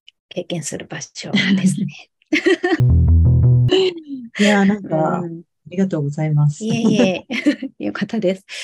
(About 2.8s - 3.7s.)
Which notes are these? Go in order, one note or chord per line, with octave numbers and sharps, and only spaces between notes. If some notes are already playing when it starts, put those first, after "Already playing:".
Already playing: B2
E2
E2
B2
B2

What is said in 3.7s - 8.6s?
いや、なんか、うんありがとうございます。いえいえ、よかったです。